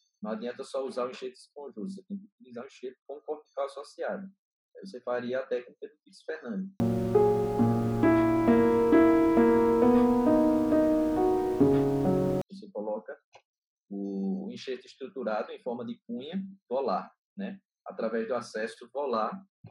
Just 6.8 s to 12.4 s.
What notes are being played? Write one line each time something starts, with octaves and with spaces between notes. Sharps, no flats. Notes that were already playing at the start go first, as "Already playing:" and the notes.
Already playing: A#2 F#3
G#4
A#2
E4
A#3
E4
A#3
B3
D#4
D#4
F#4
C#3
F#3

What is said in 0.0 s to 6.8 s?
Não adianta só usar o enxerto esponjoso, você tem que utilizar o enxerto com cortical associado. Aí você faria a técnica do Fix Fernandes.